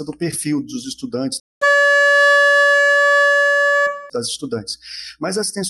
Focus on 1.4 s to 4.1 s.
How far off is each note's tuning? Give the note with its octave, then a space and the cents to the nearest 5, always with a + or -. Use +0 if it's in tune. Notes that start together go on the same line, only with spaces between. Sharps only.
D5 -45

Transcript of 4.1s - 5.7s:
das estudantes. Mas a assistência